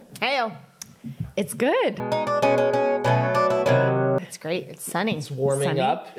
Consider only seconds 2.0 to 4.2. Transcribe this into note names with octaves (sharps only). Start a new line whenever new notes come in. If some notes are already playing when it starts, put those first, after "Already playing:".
Already playing: B2 G#3
D#4
D4
B2 G#3 C#4
C#4
C#4
B2 F#3 A3 C#4
D4
E4
C3 D#3 F#3 E4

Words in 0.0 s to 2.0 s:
Heyo. It's good.